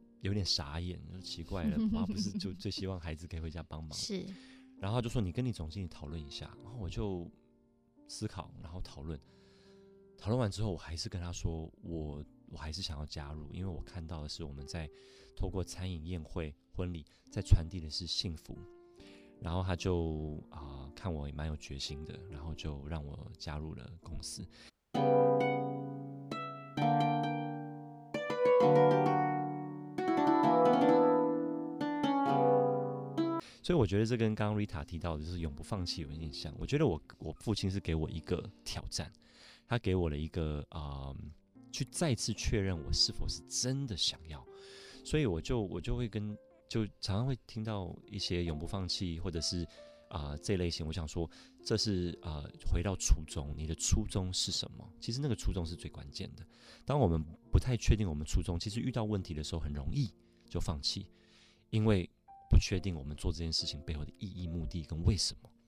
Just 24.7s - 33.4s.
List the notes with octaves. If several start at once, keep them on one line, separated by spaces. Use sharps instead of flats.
C#3 G3 B3 G5
F#5
E5
D3 A#3 G5
G5
G5
D5
B4
C#5
D3 F#3 A#3 B4
A#4
G4
F#4
F#4
E4
D4
E4
E3 A#3 E4
B3
C#4
D4
E4
D4
C#4
C#3 G3 B3
E4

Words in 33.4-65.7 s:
所以我觉得这跟刚刚 Rita 提到的就是永不放弃有印象。我觉得我我父亲是给我一个挑战，他给我了一个啊、去再次确认我是否是真的想要。所以我就我就会跟就常常会听到一些永不放弃，或者是。啊、这类型，我想说，这是啊、回到初衷，你的初衷是什么？其实那个初衷是最关键的。当我们不太确定我们初衷，其实遇到问题的时候很容易就放弃，因为不确定我们做这件事情背后的意义、目的跟为什么。